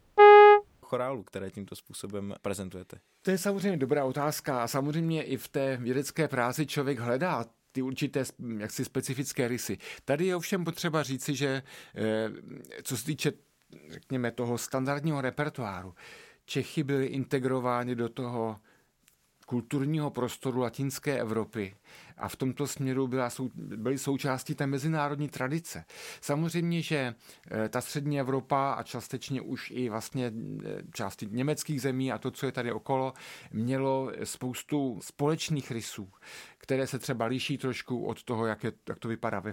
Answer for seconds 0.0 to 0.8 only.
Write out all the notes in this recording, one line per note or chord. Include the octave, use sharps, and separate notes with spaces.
G#4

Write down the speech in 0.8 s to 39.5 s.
chorálu, které tímto způsobem prezentujete. To je samozřejmě dobrá otázka a samozřejmě i v té vědecké práci člověk hledá ty určité jaksi specifické rysy. Tady je ovšem potřeba říci, že eh, co se týče řekněme, toho standardního repertoáru. Čechy byly integrovány do toho kulturního prostoru latinské Evropy a v tomto směru byla, byly součástí té mezinárodní tradice. Samozřejmě, že eh, ta střední Evropa a částečně už i vlastně eh, části německých zemí a to, co je tady okolo, mělo spoustu společných rysů které se třeba liší trošku od toho, jak, je, jak to vypadá ve